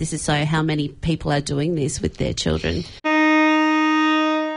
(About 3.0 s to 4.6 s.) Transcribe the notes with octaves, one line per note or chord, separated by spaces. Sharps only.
D#4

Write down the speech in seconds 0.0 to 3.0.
This is so how many people are doing this with their children.